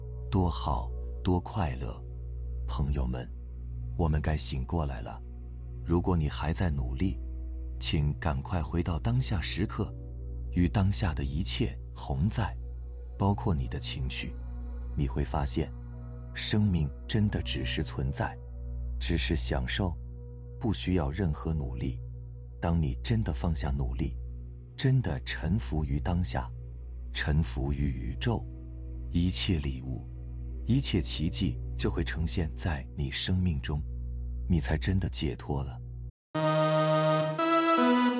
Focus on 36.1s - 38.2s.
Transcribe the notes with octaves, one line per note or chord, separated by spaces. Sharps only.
D#3
E4
B3